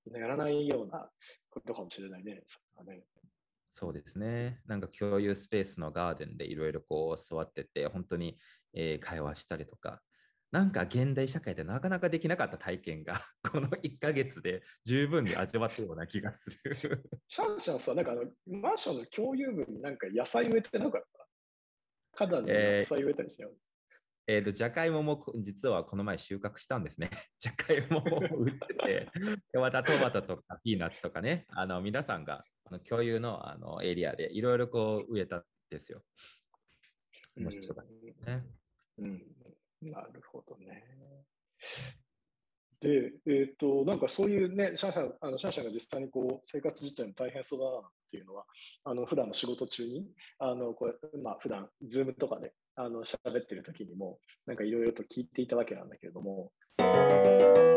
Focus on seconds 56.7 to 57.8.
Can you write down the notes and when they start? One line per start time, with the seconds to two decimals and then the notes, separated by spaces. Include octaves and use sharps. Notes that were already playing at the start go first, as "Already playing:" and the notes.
56.79 F#2 B3
56.94 C#3
57.09 G2
57.24 G3
57.40 G2
57.55 E3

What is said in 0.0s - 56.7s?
やらないようなことかもしれないね。そうですね。なんか共有スペースのガーデンでいろいろこう座ってて、本当に、えー、会話したりとか、なんか現代社会でなかなかできなかった体験が、この1ヶ月で十分に味わったような気がする。シャンシャンさ、なんかあのマンションの共有部になんか野菜植えてなかった花壇に野菜植えたりしよう。えーえーと、じゃがいもも実はこの前収穫したんですね。じゃがいもを売ってて、またトマトとかピーナッツとかね、あの皆さんがあの共有のあのエリアでいろいろこう植えたんですよ。面白かったね、うん。うん、なるほどね。で、えっ、ー、と、なんかそういうね、シャンシャンあのシャンシャンが実際にこう生活自体も大変そうだなっていうのは、あの普段の仕事中に、あのこれまあ普段ズームとかであの喋ってる時にも、なんかいろいろと聞いていたわけなんだけれども、